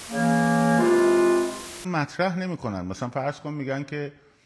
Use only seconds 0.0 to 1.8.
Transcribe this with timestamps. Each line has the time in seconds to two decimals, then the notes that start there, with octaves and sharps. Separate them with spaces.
0.10 C#3 E3 A#3
0.76 C3 E3 G#3 C4 F4